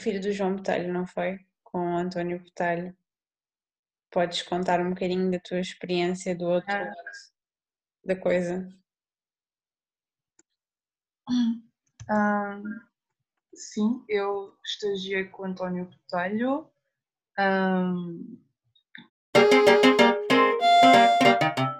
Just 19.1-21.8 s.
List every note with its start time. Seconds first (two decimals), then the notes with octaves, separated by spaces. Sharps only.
19.35 G3 A#3 G#4
19.51 G#3 C4
19.67 G3 A#3
19.83 G#3 C4
19.99 G3 A#3
20.30 G#3 C4 A#4
20.62 F5
20.83 C4
20.93 G3 A#3
21.21 C4
21.25 G3 A#3
21.41 D#3
21.57 C3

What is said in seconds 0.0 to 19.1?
filho do João Botelho, não foi? Com o António Botelho. Podes contar um bocadinho da tua experiência do outro Ah. lado da coisa? um, sim, eu estagiei com o António Botelho. Um,